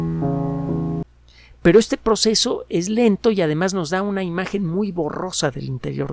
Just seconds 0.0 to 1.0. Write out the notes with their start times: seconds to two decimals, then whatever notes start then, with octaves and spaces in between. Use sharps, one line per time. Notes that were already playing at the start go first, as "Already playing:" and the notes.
Already playing: E2
0.22 C#3
0.69 E2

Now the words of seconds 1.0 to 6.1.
Pero este proceso es lento y además nos da una imagen muy borrosa del interior